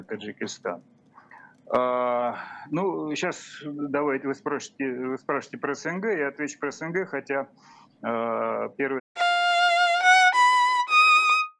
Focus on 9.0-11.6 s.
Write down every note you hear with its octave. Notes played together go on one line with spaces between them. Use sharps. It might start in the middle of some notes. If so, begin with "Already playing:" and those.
F5
F#5
B5
D#6